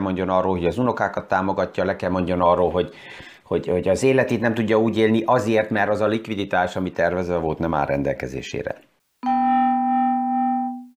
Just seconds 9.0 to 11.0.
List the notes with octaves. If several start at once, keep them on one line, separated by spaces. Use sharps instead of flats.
B3 G5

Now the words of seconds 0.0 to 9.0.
mondjon arról, hogy az unokákat támogatja, le kell mondjon arról, hogy, hogy, hogy az életét nem tudja úgy élni azért, mert az a likviditás, ami tervezve volt, nem áll rendelkezésére.